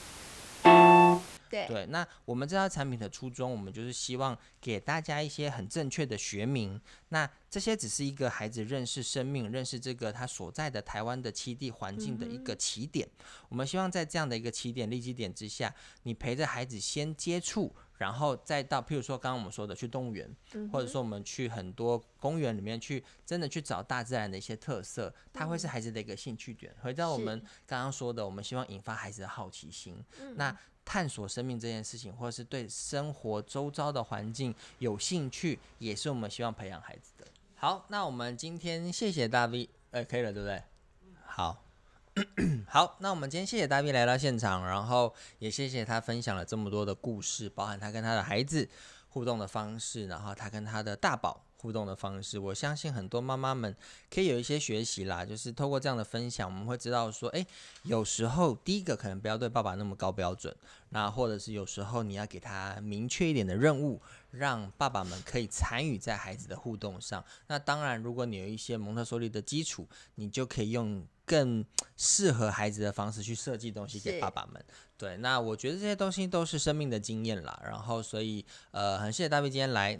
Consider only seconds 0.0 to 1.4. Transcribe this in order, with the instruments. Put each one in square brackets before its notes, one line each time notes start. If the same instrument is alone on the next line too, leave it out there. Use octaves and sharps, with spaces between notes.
[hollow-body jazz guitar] F3 E4 F#4 [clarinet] A5